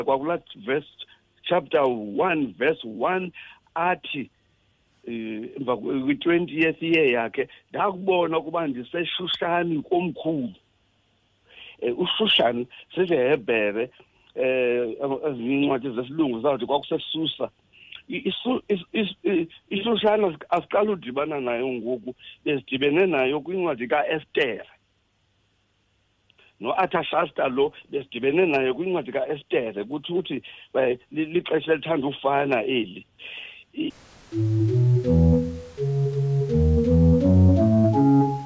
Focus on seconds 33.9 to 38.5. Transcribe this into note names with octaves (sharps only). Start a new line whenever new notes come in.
A2
B2
E2 E3
C#3
C#3
D#2 D#3
E2 E3
F#2 F#3
A2 A3
C#3 C#4